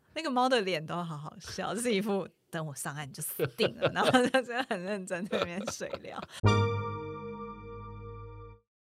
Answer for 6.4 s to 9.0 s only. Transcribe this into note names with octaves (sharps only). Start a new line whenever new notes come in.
G1 G#2 A#4 D6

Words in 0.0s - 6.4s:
那个猫的脸都好好笑，就是一副等我上岸你就死定了， 然后他真的很认真在那边水疗，